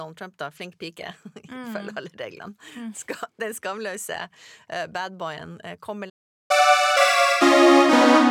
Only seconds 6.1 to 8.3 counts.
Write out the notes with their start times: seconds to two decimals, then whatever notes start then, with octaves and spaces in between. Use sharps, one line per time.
6.50 D5 F#5 D6 E6
6.96 C#5 F5 D6 B6 E7
7.41 C#4 F4 D#5
7.89 B3 C#4 D#4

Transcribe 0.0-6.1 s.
Donald Trump, da. Flink pike. Mm. følge alle reglene. Mm. Ska, den skamløse uh, badboyen uh, kommer